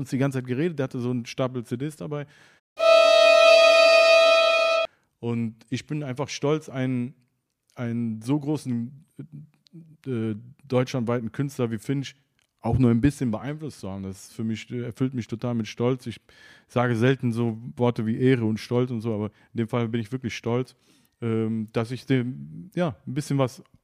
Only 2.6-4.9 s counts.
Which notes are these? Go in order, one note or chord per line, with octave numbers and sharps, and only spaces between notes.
D#5 E5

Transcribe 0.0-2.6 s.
uns die ganze Zeit geredet, der hatte so einen Stapel CDs dabei.